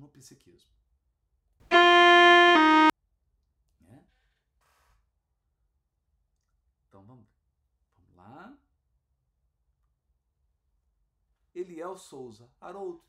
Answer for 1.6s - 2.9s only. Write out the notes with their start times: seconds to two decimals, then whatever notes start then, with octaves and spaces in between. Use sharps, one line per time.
1.72 F4
2.55 D#4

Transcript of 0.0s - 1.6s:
no psiquismo.